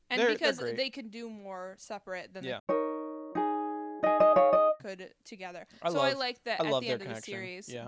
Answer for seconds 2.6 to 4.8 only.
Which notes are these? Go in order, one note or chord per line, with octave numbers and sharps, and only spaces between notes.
D#4 A#4 C#5
D#4 G#4
D#4 G#4 D#5
D#5
C#5 F5
D#5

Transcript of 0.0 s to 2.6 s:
and They're- because they're they can do more separate than Yeah.